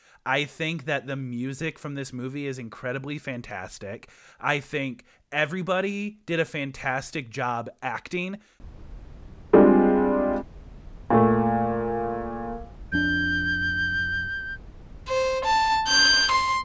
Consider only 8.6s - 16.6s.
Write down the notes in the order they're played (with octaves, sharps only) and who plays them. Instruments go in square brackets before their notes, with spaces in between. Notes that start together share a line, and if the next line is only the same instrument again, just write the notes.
[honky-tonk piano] G3 G#3 C4 D4 F4
[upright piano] A#2 A3
[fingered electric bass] F1 F2 D4 [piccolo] G6
[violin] C5
A5
G6
C6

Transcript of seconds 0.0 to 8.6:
I think that the music from this movie is incredibly fantastic. I think everybody did a fantastic job acting.